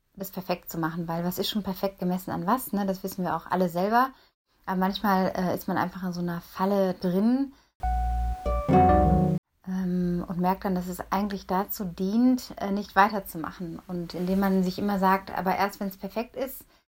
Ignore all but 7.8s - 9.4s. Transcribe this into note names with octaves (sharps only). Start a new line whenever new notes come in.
A#1 F#5
A#1 D5
F2 D3 G3 C4 F#4
C2 D#4 D5
D#3 F#3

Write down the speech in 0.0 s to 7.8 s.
das perfekt zu machen, weil was ist schon perfekt gemessen an was? Ne? Das wissen wir auch alle selber. Aber manchmal äh, ist man einfach in so einer Falle drin